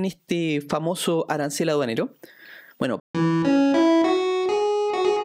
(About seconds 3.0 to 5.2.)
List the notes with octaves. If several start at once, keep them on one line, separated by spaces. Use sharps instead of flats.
E3
C#4
E4
F#4
G#4
F#4
G#4